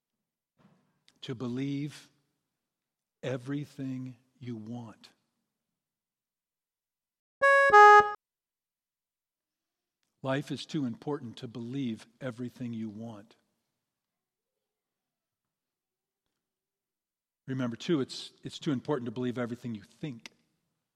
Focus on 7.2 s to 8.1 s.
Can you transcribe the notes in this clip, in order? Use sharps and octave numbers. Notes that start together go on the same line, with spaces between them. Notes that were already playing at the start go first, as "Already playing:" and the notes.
C#5
G#4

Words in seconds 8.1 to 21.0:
Life is too important to believe everything you want. Remember, too, it's, it's too important to believe everything you think.